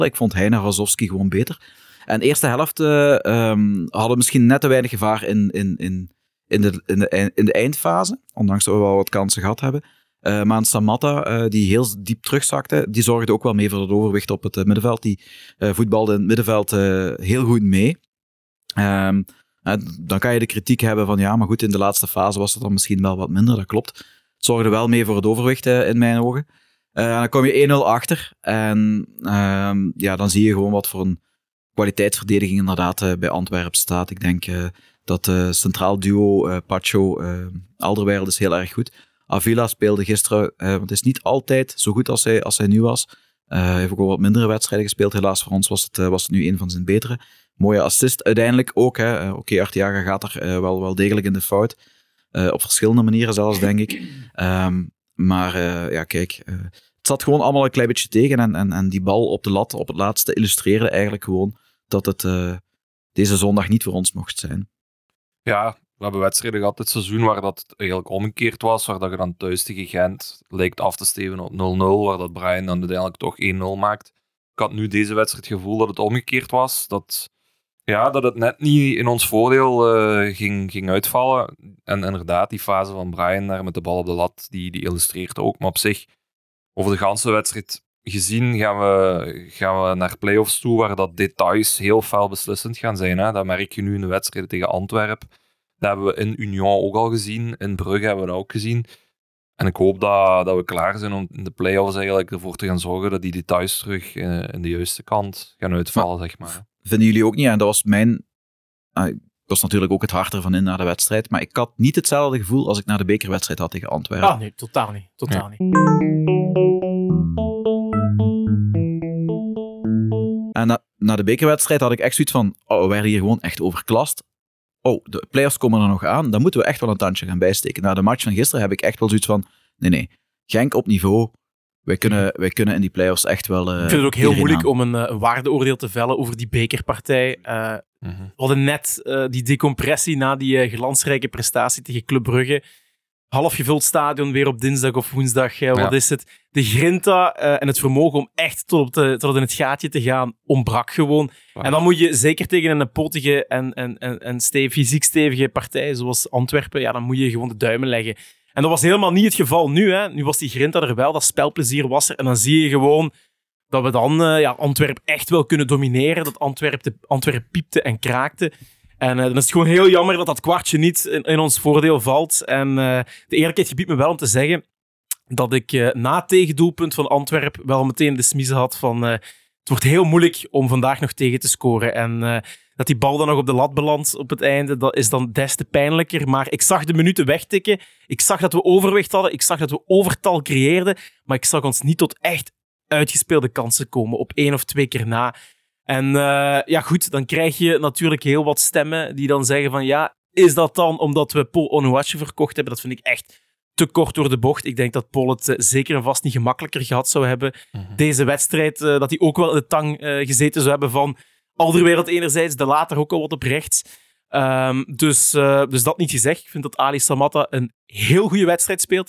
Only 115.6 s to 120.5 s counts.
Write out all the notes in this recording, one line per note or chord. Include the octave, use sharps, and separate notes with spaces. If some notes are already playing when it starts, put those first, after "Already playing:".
Already playing: F#3
D#3 C5
A4
D#3
F#3
F#3
F#3
E2
A3
A3
G#2 E5
A3
G#2
E3
E3
A3
A3
A2
A3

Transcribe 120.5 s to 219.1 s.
En na, na de bekerwedstrijd had ik echt zoiets van, oh, we werden hier gewoon echt overklast. Oh, de players komen er nog aan, dan moeten we echt wel een tandje gaan bijsteken. Na de match van gisteren heb ik echt wel zoiets van, nee, nee, Genk op niveau, wij kunnen, wij kunnen in die playoffs echt wel... eh, Ik vind het ook heel moeilijk aan. om een, eh, een waardeoordeel te vellen over die bekerpartij. Eh, Mhm. we hadden net eh, die decompressie na die glansrijke prestatie tegen Club Brugge. Half gevuld stadion, weer op dinsdag of woensdag. eh, wat Ja. is het? De grinta eh, en het vermogen om echt tot, op de, tot in het gaatje te gaan, ontbrak gewoon. En dan moet je zeker tegen een potige en, en, en, en ste- fysiek stevige partij zoals Antwerpen, ja, dan moet je gewoon de duimen leggen. En dat was helemaal niet het geval nu. Hè. Nu was die grinta er wel, dat spelplezier was er. En dan zie je gewoon dat we dan eh, ja, Antwerp echt wel kunnen domineren. Dat Antwerp, de, Antwerp piepte en kraakte. En eh, dan is het gewoon heel jammer dat dat kwartje niet in, ons voordeel valt. En eh, de eerlijkheid gebiedt me wel om te zeggen dat ik eh, na het tegendoelpunt van Antwerp wel meteen de smiezen had van... het wordt heel moeilijk om vandaag nog tegen te scoren. En dat die bal dan nog op de lat belandt op het einde, dat is dan des te pijnlijker. Maar ik zag de minuten wegtikken. Ik zag dat we overwicht hadden. Ik zag dat we overtal creëerden. Maar ik zag ons niet tot echt uitgespeelde kansen komen op één of twee keer na. En eh, ja, goed, dan krijg je natuurlijk heel wat stemmen die dan zeggen van ja, is dat dan omdat we Paul Onuachu verkocht hebben? Dat vind ik echt te kort door de bocht. Ik denk dat Paul het eh, zeker en vast niet gemakkelijker gehad zou hebben. Mhm. Deze wedstrijd, eh, dat hij ook wel in de tang gezeten zou hebben van Alderwereld enerzijds, de later ook al wat op rechts. Ehm, dus, dus dat niet gezegd. Ik vind dat Ali Samatta een heel goede wedstrijd speelt.